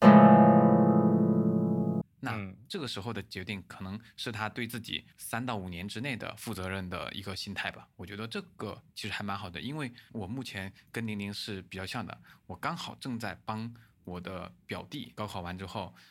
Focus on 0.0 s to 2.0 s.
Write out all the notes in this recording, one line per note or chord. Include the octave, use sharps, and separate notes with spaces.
A2 C#3 E3 F3 G#3 A3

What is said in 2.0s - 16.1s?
那这个时候的决定，可能是他对自己三到五年之内的负责任的一个心态吧。我觉得这个其实还蛮好的，因为我目前跟宁宁是比较像的。我刚好正在帮我的表弟高考完之后，